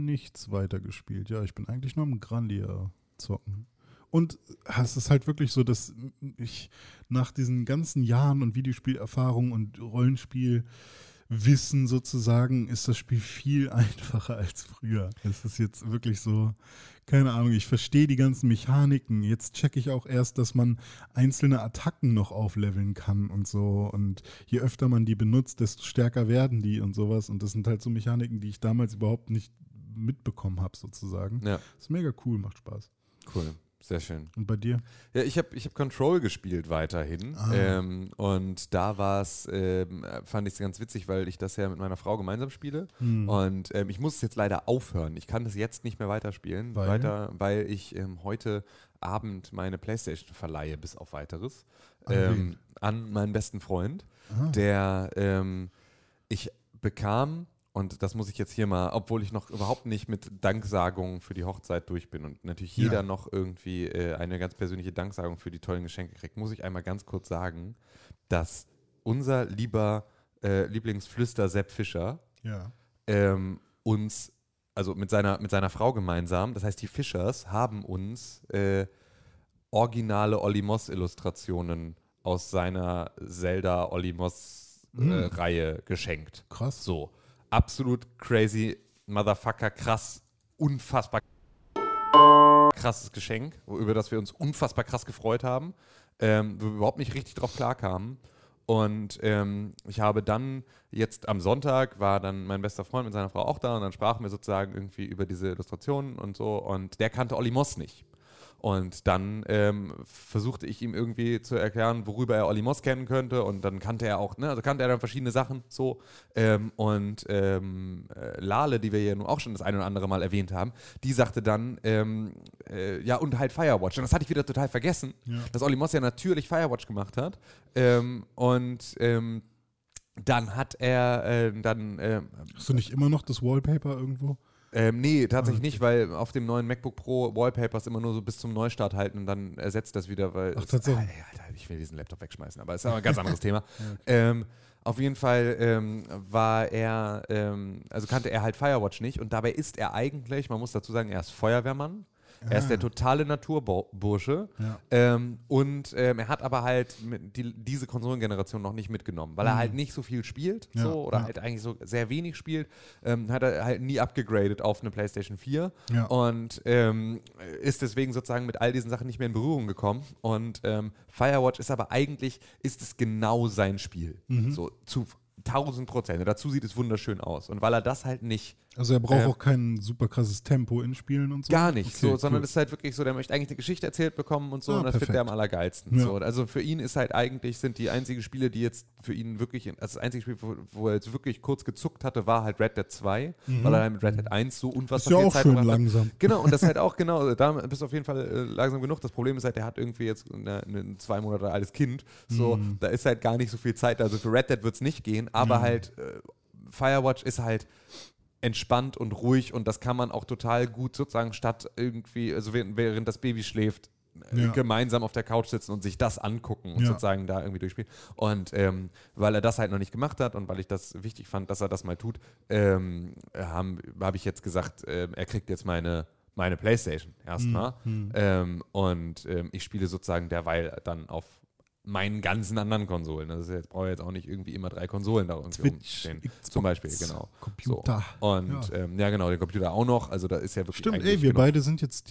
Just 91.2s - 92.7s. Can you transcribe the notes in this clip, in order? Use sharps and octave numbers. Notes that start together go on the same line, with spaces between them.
A4
D3 C6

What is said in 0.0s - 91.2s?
nichts weitergespielt. Ja, ich bin eigentlich nur am Grandia zocken. Und es ist halt wirklich so, dass ich nach diesen ganzen Jahren und Videospielerfahrung und Rollenspielwissen sozusagen, ist das Spiel viel einfacher als früher. Es ist jetzt wirklich so, keine Ahnung, ich verstehe die ganzen Mechaniken. Jetzt checke ich auch erst, dass man einzelne Attacken noch aufleveln kann und so. Und je öfter man die benutzt, desto stärker werden die und sowas. Und das sind halt so Mechaniken, die ich damals überhaupt nicht mitbekommen habe, sozusagen. Ja, Ist mega cool, macht Spaß. cool. Sehr schön. Und bei dir? Ja, ich habe ich hab Control gespielt weiterhin. Ah. Ähm, und da war es, ähm, fand ich es ganz witzig, weil ich das ja mit meiner Frau gemeinsam spiele. Hm. Und ähm, ich muss es jetzt leider aufhören. Ich kann das jetzt nicht mehr weiterspielen, Weil? weiter, weil ich ähm, heute Abend meine Playstation verleihe, bis auf weiteres, An ähm, meinen besten Freund, Ah. der ähm, ich bekam und das muss ich jetzt hier mal, obwohl ich noch überhaupt nicht mit Danksagungen für die Hochzeit durch bin und natürlich jeder Ja. noch irgendwie äh, eine ganz persönliche Danksagung für die tollen Geschenke kriegt, muss ich einmal ganz kurz sagen, dass unser lieber äh, Lieblingsflüster Sepp Fischer Ja. ähm, uns, also mit seiner, mit seiner Frau gemeinsam, das heißt die Fischers, haben uns äh, originale Olli Moss Illustrationen aus seiner Zelda Olli Moss äh, Reihe geschenkt. Krass. So, absolut crazy, Motherfucker, krass, unfassbar